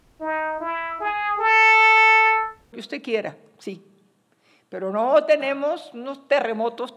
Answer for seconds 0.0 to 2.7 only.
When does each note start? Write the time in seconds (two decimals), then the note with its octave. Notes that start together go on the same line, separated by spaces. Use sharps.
0.21 D#4
0.60 E4
1.00 G#4
1.39 A4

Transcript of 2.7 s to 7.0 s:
que usted quiera, sí, pero no tenemos unos terremotos